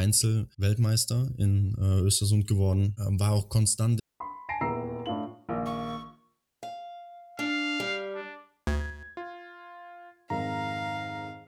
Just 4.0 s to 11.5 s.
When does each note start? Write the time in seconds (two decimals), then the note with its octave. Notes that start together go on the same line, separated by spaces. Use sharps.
4.20 B5 C6
4.49 G#5 A5 A#6 C7 D7
4.61 D#1 E2 E4 A#5 E6 C7
5.06 A2 D4 F4 F#7
5.49 A#1 D#3 A#3
5.66 C#6
6.63 F5
7.39 D4 F5
7.80 G3
8.15 D4
8.67 D2 G#6
9.17 F4
10.30 F2 G#2 D#3 F5 A#5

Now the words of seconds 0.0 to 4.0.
Einzelweltmeister in äh, Östersund geworden, äh, war auch konstant